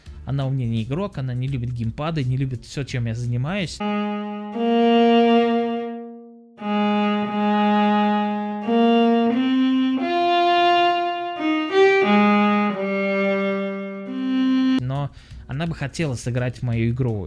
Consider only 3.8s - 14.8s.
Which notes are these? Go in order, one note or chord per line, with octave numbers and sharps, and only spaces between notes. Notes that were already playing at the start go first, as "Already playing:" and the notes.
Already playing: G#3
A#3
G#3
G#3
A#3
C4
F4
D#4
G4
G#3
G3
C4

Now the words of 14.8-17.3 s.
но она бы хотела сыграть в мою игру.